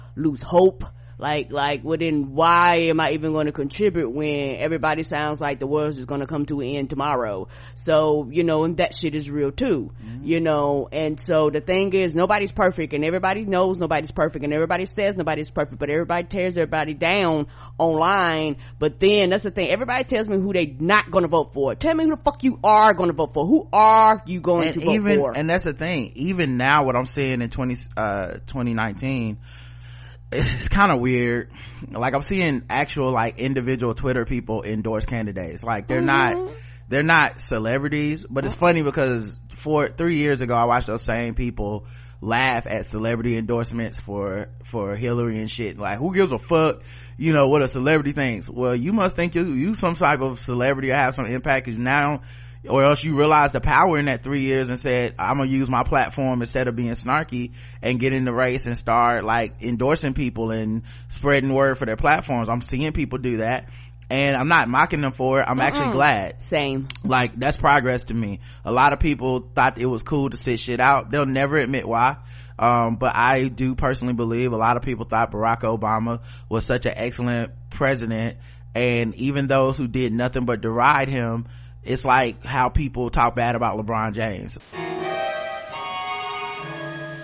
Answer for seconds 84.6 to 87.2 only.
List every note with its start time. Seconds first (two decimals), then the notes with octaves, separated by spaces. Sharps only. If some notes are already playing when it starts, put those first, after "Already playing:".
84.72 E3 A#3 F4 F#4 G#4
85.01 C#5 D#5 E5 G5 D#6
85.71 G#4 F#5 A#5 C#6 D#6
86.61 D3 E3 D#5 G#6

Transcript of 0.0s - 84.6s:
lose hope like like well then why am i even going to contribute when everybody sounds like the world's just going to come to an end tomorrow? So you know and that shit is real too mm-hmm. you know? And so the thing is nobody's perfect and everybody knows nobody's perfect and everybody says nobody's perfect but everybody tears everybody down online. But then that's the thing everybody tells me who they not going to vote for. Tell me who the fuck you are going to vote for. Who are you going and to vote even, for? and that's the thing even now what i'm seeing in 20 uh 2019 it's kind of weird. Like i'm seeing actual like individual twitter people endorse candidates. Like they're mm-hmm. not they're not celebrities but it's funny because four three years ago i watched those same people laugh at celebrity endorsements for for hillary and shit. Like who gives a fuck you know what a celebrity thinks? Well you must think you you some type of celebrity or have some impact because now or else you realize the power in that three years and said i'm gonna use my platform instead of being snarky and get in the race and start like endorsing people and spreading word for their platforms. I'm seeing people do that and i'm not mocking them for it. I'm Mm-mm. actually glad. Same. Like that's progress to me. A lot of people thought it was cool to sit shit out. They'll never admit why. Um, but i do personally believe a lot of people thought barack obama was such an excellent president and even those who did nothing but deride him it's like how people talk bad about LeBron James.